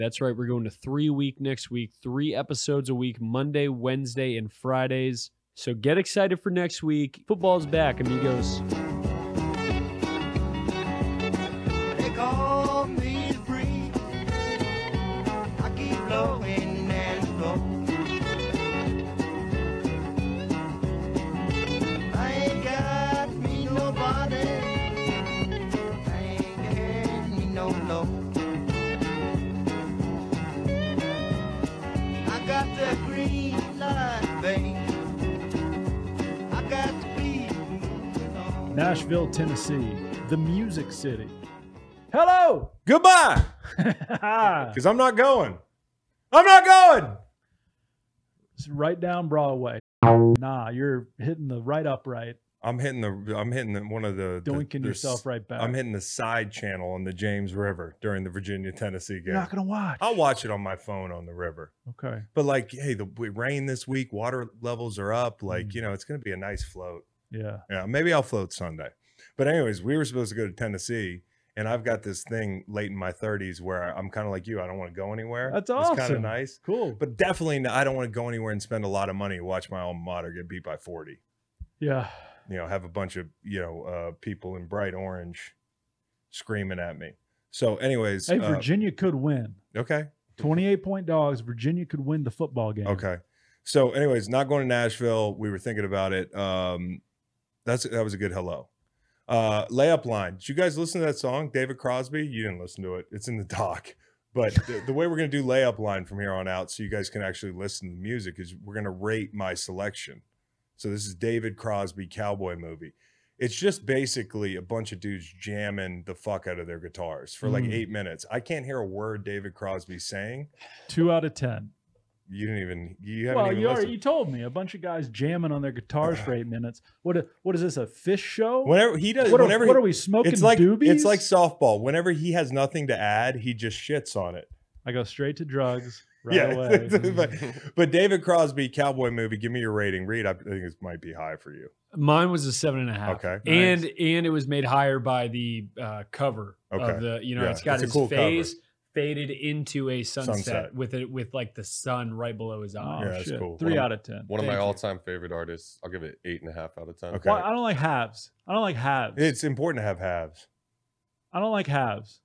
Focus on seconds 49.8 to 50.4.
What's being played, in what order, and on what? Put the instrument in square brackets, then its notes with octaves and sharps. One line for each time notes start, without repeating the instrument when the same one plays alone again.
[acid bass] A#2